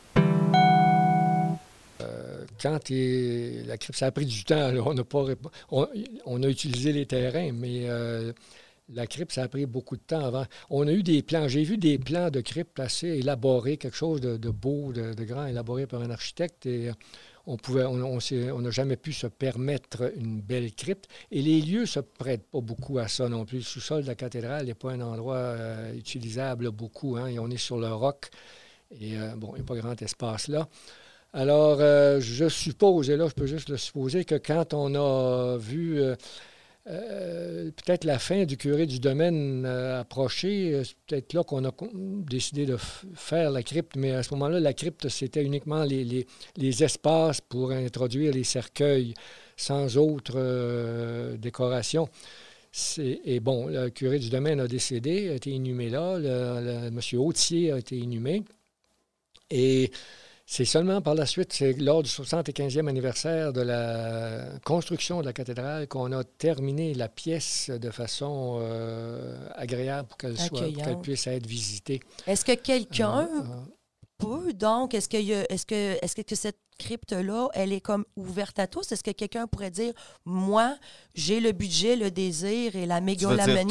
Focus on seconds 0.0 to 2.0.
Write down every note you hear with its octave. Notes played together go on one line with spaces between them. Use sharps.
D3 E3 G3
F#5